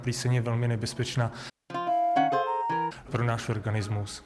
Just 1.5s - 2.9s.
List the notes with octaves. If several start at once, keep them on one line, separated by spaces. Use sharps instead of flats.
F3 F4
E4 F5
D#3 C#4 F#5
G#4 A4 C5
A#5
E3 A#4